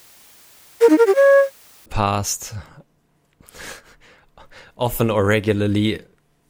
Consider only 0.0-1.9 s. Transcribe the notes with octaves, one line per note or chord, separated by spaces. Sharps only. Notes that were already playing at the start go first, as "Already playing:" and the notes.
A#4
D#4
A#4
G4
C#5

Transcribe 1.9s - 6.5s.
past, often or regularly,